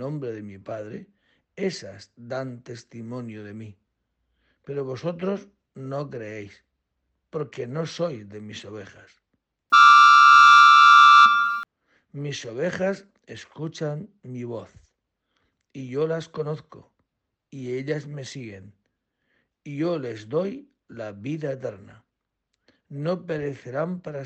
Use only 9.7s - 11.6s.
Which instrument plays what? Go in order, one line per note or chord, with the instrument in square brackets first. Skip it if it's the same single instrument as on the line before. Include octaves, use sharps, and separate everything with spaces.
[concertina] D6 E6 F6